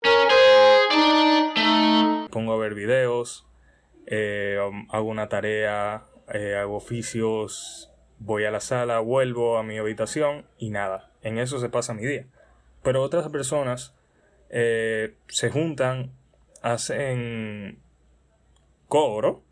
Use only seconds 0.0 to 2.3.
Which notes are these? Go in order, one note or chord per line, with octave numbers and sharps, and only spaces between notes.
C#4 A#4
G#4 C5
D#4 D5 A5
A3 D#4